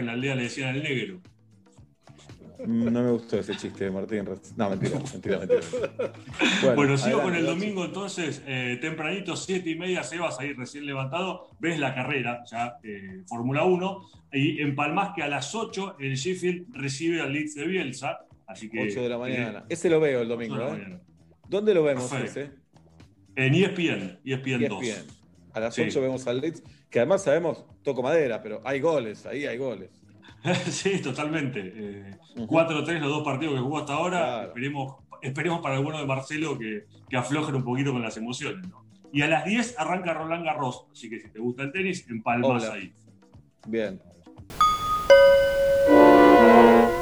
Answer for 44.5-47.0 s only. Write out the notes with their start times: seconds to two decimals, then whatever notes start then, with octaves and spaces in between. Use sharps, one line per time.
44.61 D#6
45.10 C#5
45.89 D2 D4 F4 B4
46.38 A#2 A3 A#3